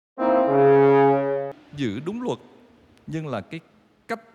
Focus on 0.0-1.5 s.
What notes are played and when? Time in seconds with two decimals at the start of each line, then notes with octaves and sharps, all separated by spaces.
0.18 A#3 C4 D#4 E4 C5
0.48 C#3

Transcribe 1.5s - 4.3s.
giữ đúng luật, nhưng là cái cách